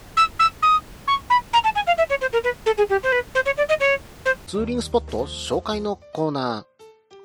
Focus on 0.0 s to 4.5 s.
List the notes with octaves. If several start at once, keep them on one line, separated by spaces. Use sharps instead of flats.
E6
E6
D#6
C#6
B5
A#5
A5
G#5
F5
E5
C#5
C5
A#4
B4
A4
G#4
G4
C5
B4
C5
C#5
D5
D#5
C#5
C5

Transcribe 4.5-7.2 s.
ツーリングスポット紹介のコーナー。